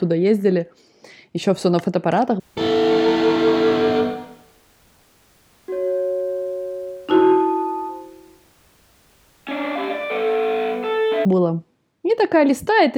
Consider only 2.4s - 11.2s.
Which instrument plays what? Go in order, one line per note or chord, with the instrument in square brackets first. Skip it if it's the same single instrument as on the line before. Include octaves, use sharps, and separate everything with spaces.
[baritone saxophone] E3 [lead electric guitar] B3 A4
[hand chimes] F#4 C#5
[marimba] D#4 E4 F#4 [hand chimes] C5 A5 D#6
[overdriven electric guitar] C#4 D4
G4 F5
D5
B3 A4
A4
D4 E5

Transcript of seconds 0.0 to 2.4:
туда ездили. Еще все на фотоаппаратах